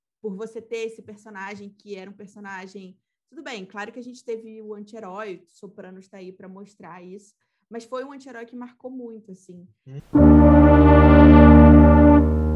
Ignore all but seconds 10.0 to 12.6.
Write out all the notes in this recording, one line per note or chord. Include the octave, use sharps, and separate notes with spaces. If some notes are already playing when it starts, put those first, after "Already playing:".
D#2 D4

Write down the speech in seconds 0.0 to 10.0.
por você ter esse personagem que era um personagem. Tudo bem, claro que a gente teve o anti-herói, o Soprano está aí para mostrar isso, mas foi um anti-herói que marcou muito, assim, uhum.